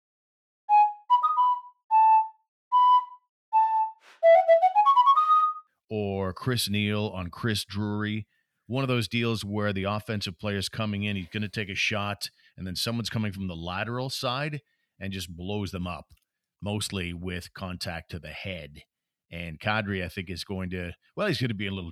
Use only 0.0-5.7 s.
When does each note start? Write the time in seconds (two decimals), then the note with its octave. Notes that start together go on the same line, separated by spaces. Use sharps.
0.69 G#5
1.10 B5
1.23 D#6
1.37 B5
1.91 A5
2.72 B5
3.53 A5
4.23 E5
4.35 F#5
4.48 E5
4.62 F#5
4.75 G#5
4.86 C#6
4.96 B5
5.06 C#6
5.16 D#6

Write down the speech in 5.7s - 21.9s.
or Chris Neil on Chris Drury, one of those deals where the offensive player's coming in, he's going to take a shot, and then someone's coming from the lateral side and just blows them up, mostly with contact to the head. And Kadri, I think, is going to, well, he's going to be in a little